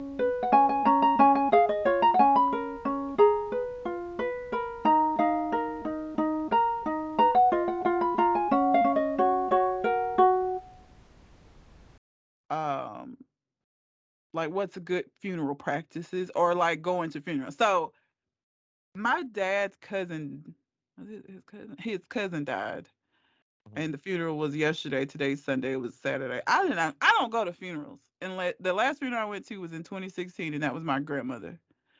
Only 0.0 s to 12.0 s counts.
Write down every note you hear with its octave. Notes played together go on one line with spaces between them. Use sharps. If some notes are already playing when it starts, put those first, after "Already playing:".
Already playing: C#4
B4
F#5
C#4 G#5
G#5
C#4 A#5
A#5
C#4 G#5
G#5
G#4 F5
D#5
F4 C#5
A#5
F#5
C#4 G#5
B5
A#4
C#4
G#4 A#5
B4
F4
B4
A#4 B5
D#4 A#5
D#4 F5
A#4
D#4
D#4
A#4 A#5
D#4
B4 A#5
F#5
F4 D#5
F#5
F4 F#5
B5
F4 A#5
G#5
C#4 F#5
F5
C#4
D#5
F#4 C#5
F#4 C#5
A#4 F#5
F#4